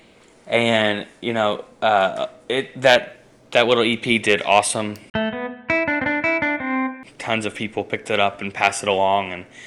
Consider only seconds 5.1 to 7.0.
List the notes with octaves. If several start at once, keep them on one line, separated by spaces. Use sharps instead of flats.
A3
B3
E4
D4
C4
D4
E4
D4
C4